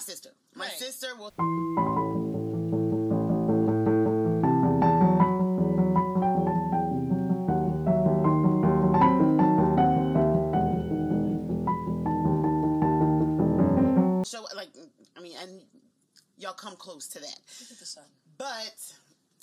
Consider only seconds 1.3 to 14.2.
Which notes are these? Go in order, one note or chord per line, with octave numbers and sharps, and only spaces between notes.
E3 C6
E3
A1 B5
C6
A2 B5
A1
A2
E3
A2
A2
A1
A1
A2
A2
A2
A2
E3
C3 A5
E2
E2 A5
F#3
F#3 B5
F#3
E2
F#3
F#3 B5
F#3
G5
E2
A5
F#3
E2 G5
C3
F#3
F#3
D#2 F#5
D#2
F#3 E5
D#2
D#3 C6
F#3
D#2
F#3
A5
C4 B5
D#3
F#3 A5
D#2
C4 F#5
D#2
D#2 E5
D#2
E1 F#5
E1
D#3
E1
E1
E1
E1 B5
E1
D#3 A5
D#2
D#3 A5
D#3
D#2 A5
D#3
D#3
E1
F#2
C4
F#3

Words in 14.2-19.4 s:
show like, I mean, and y'all come close to that. Look at the sun. But